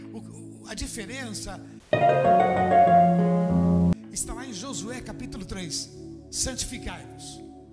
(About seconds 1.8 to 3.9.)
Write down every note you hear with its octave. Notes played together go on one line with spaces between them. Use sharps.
C#3 D#5
F5
C5 D#5
F#2 C#5 F5
D#5 F#5
F#2 D#5 F#5
C#5 F5
F3 C#5 F5
G#3
F2